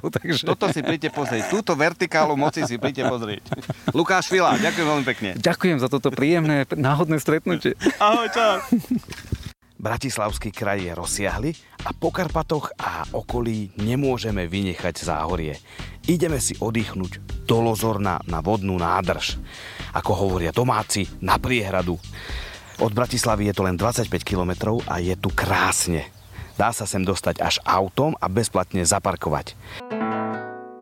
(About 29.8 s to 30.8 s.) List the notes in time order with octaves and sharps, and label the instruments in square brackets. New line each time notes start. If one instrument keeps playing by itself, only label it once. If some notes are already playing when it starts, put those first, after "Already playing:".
Already playing: [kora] B3
A3 C#4
[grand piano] A2
[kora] B3 D#4
F#4